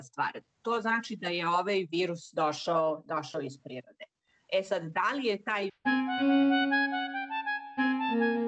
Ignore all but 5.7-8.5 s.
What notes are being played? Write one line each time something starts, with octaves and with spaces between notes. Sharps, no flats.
C4 G#5
F#5
C#4
F#5
F#5
G#5
F#5
G5
A5
G#5
C4 G#5
A5
A#3
G#5